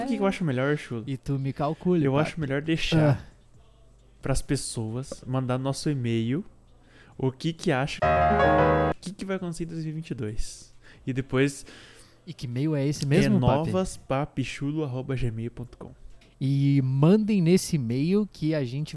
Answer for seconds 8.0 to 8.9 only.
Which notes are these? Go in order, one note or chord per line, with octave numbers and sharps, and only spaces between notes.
D#2 D#5
D#2 F5
G#3
D#3 C#5
D#2 B4